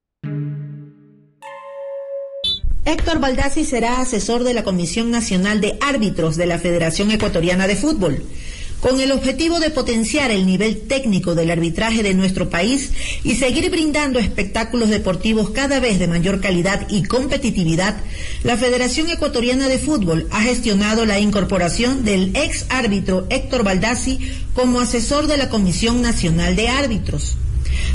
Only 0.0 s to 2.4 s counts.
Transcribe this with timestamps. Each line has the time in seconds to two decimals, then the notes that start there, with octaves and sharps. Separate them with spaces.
0.24 D3 G#3
1.42 C#5 A5 A#5 C6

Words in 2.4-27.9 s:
Héctor Baldassi será asesor de la Comisión Nacional de Árbitros de la Federación Ecuatoriana de Fútbol con el objetivo de potenciar el nivel técnico del arbitraje de nuestro país y seguir brindando espectáculos deportivos cada vez de mayor calidad y competitividad, la Federación Ecuatoriana de Fútbol ha gestionado la incorporación del ex árbitro Héctor Baldassi como asesor de la Comisión Nacional de Árbitros.